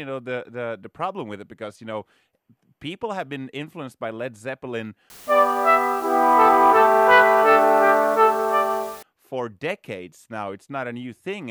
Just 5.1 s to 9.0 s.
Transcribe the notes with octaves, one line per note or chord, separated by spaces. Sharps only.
B3 G4 D5
E5
B3 E4 G4
A4
A3 G4 A4
B4
A3 D4 G4 A4
G4
A3 G4 A4
D5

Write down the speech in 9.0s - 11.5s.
for decades now. It's not a new thing.